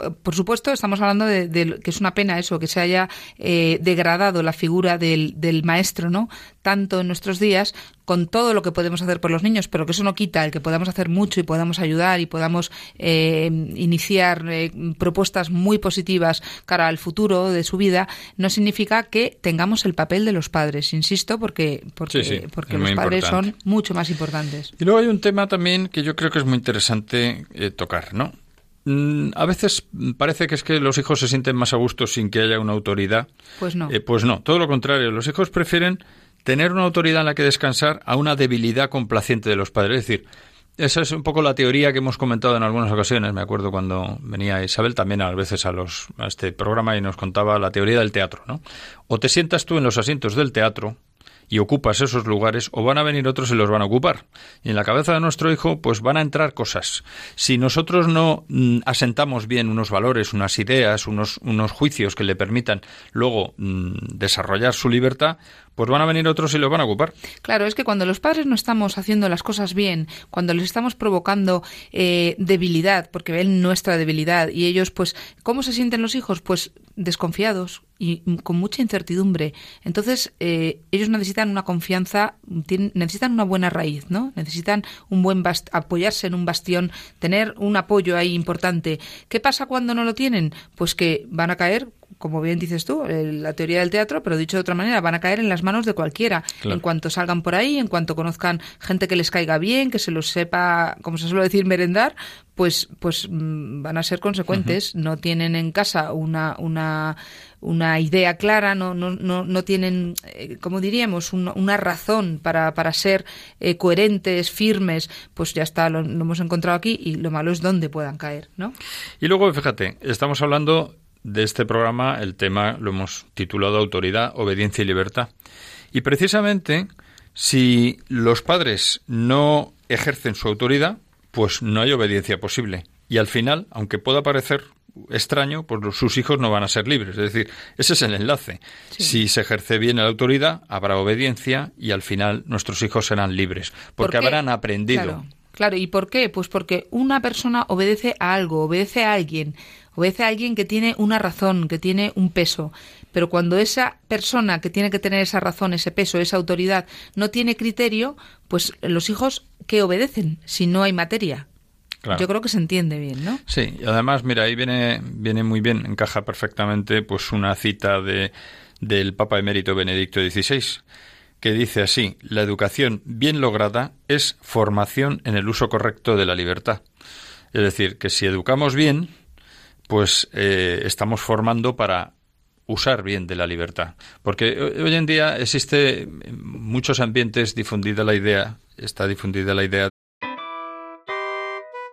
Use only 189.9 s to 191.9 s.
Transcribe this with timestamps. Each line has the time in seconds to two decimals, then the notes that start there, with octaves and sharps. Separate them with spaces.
190.23 C4 D4 B4
190.37 E4 B4 D6
191.09 G4 B4 D#5 C6
191.73 B4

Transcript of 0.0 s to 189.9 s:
por supuesto, estamos hablando de, que es una pena eso, que se haya eh, degradado la figura del, del maestro, ¿no? Tanto en nuestros días con todo lo que podemos hacer por los niños, pero que eso no quita el que podamos hacer mucho y podamos ayudar y podamos eh, iniciar eh, propuestas muy positivas cara al futuro de su vida, no significa que tengamos el papel de los padres, insisto, porque, porque, porque los padres son mucho más importantes. Y luego hay un tema también que yo creo que es muy interesante eh, tocar, ¿no? Mm, a veces parece que es que los hijos se sienten más a gusto sin que haya una autoridad. Pues no. pues no, todo lo contrario. Los hijos prefieren tener una autoridad en la que descansar a una debilidad complaciente de los padres. Es decir, esa es un poco la teoría que hemos comentado en algunas ocasiones. Me acuerdo cuando venía Isabel también a veces a, los, a este programa y nos contaba la teoría del teatro. ¿no? O te sientas tú en los asientos del teatro y ocupas esos lugares o van a venir otros y los van a ocupar. Y en la cabeza de nuestro hijo pues van a entrar cosas. Si nosotros no mm, asentamos bien unos valores, unas ideas, unos, unos juicios que le permitan luego mm, desarrollar su libertad, pues van a venir otros y los van a ocupar. Claro, es que cuando los padres no estamos haciendo las cosas bien, cuando les estamos provocando eh, debilidad, porque ven nuestra debilidad, y ellos, pues, ¿cómo se sienten los hijos? Pues desconfiados y con mucha incertidumbre. Entonces, eh, ellos necesitan una confianza, necesitan una buena raíz, ¿no? Necesitan un buen apoyarse en un bastión, tener un apoyo ahí importante. ¿Qué pasa cuando no lo tienen? Pues que van a caer como bien dices tú, la teoría del teatro, pero dicho de otra manera, van a caer en las manos de cualquiera. En cuanto salgan por ahí, en cuanto conozcan gente que les caiga bien, que se los sepa, como se suele decir, merendar, pues, pues mm, van a ser consecuentes. No tienen en casa una, una, una idea clara, no, no, no, no tienen, eh, como diríamos, una razón para, para ser eh, coherentes, firmes, pues ya está, lo, lo hemos encontrado aquí y lo malo es dónde puedan caer, ¿no? Y luego, fíjate, estamos hablando de este programa el tema lo hemos titulado Autoridad, Obediencia y Libertad. Y precisamente si los padres no ejercen su autoridad, pues no hay obediencia posible. Y al final, aunque pueda parecer extraño, pues sus hijos no van a ser libres. Es decir, ese es el enlace. Si se ejerce bien la autoridad, habrá obediencia y al final nuestros hijos serán libres, porque habrán aprendido. Claro, ¿y por qué? Pues porque una persona obedece a algo, obedece a alguien, obedece a alguien que tiene una razón, que tiene un peso. Pero cuando esa persona que tiene que tener esa razón, ese peso, esa autoridad, no tiene criterio, pues los hijos, ¿qué obedecen si no hay materia? Yo creo que se entiende bien, ¿no? Sí, y además, mira, ahí viene, viene muy bien, encaja perfectamente pues una cita de, del Papa Emérito Benedicto XVI que dice así, la educación bien lograda es formación en el uso correcto de la libertad. Es decir, que si educamos bien, pues eh, estamos formando para usar bien de la libertad. Porque hoy en día existe en muchos ambientes difundida la idea, está difundida la idea